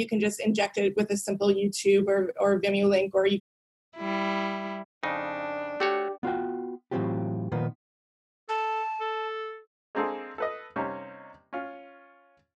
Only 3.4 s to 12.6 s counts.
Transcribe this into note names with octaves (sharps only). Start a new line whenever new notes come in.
G3 E4
F2 C#3 D4 D#4
A3 F#4 G4 C#5
B3 F4 F#4 G5
A2 E3 F#3 C4 F4 G4
A#2 D#3 F3 A#3 B3
A4 A5
A4
G#3 A#3 C4 D4 G#4 A4
A4 B4 D#5
C3 G3 A#3 C#4 D#4
C#4 F4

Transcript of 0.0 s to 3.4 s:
You can just inject it with a simple YouTube or, or Vimeo link, or you